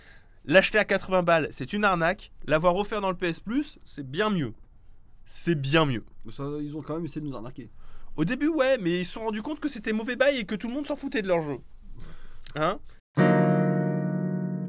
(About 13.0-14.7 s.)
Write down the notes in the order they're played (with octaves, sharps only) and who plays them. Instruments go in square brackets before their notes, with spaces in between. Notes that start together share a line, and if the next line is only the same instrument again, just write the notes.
[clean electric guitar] D3 F3 F#3 A#3 D#4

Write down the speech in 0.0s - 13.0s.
L'acheter à 80 balles, c'est une arnaque. L'avoir offert dans le PS Plus, c'est bien mieux. C'est bien mieux. Ça, ils ont quand même essayé de nous arnaquer. Au début, ouais, mais ils se sont rendus compte que c'était mauvais bail et que tout le monde s'en foutait de leur jeu. Hein?